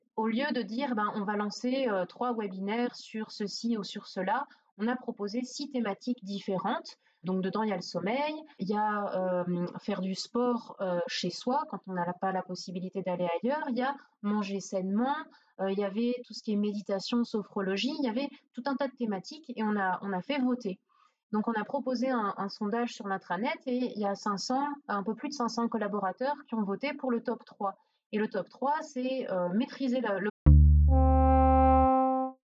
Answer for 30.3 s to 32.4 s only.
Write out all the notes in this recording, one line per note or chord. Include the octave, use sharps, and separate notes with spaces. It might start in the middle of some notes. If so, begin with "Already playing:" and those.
D2
C4